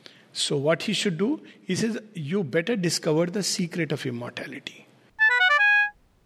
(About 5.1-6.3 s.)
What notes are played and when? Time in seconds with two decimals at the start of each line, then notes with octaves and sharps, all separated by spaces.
5.20 A5
5.30 B4
5.40 F#5
5.49 D5
5.59 G#5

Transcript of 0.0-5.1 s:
So what he should do? He says, You better discover the secret of immortality.